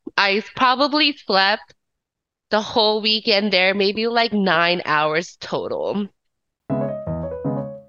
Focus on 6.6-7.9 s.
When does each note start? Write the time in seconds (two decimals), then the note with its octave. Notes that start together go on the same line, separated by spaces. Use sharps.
6.70 C#3 G#3 B3 E5
6.81 C#5
6.88 D#5
7.07 E2 D#5
7.23 C#5
7.31 B4
7.45 C#3 G#3 B3 D#5
7.57 C#5